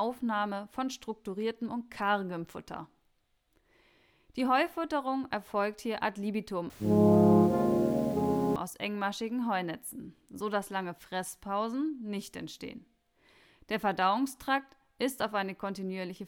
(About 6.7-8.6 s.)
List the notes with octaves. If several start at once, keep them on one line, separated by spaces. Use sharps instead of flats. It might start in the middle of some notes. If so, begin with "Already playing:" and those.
G#2 F3 G#3
D#2 C#3 G#3 F4
F2 C#3 G#3 G#4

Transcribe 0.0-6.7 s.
Aufnahme von strukturiertem und kargem Futter. Die Heufutterung erfolgt hier ad libitum